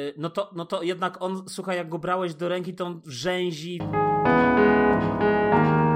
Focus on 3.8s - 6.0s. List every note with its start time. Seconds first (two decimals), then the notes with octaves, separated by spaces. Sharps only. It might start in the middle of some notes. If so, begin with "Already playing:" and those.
Already playing: A#1 G#2 D#3
3.93 G#4
4.25 C#2 C#3 E3 B3
4.57 G#3
4.88 A#1 G#2 E3
5.21 G#3
5.52 D#2 D#3 A#3